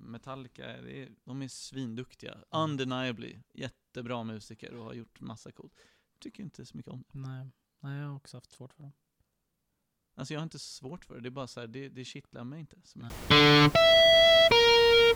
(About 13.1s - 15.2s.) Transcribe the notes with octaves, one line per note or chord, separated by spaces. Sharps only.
D3
E5
A#4